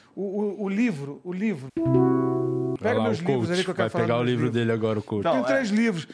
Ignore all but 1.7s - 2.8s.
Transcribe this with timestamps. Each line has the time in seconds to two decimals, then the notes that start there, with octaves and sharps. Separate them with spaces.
1.77 E4
1.86 C3
1.94 F#4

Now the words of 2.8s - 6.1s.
Pega lá, meus livros coach. ali que eu quero Vai falar. pegar o livro livros. dele agora, o coach. Não, Tenho é- três livros.